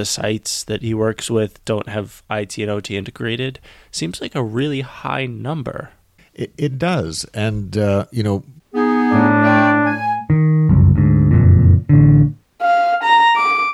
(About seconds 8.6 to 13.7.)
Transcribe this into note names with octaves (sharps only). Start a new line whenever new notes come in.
B3 D#4 G#4
A2 D4
A3 D5 G5
G#5
D#3
F#1 C2 F2
D2 G#2
F#1 F2 A#2
A1 D3
F5
A#5
D6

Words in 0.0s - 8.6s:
sites that he works with don't have IT and OT integrated seems like a really high number. It, it does. And, uh, you know,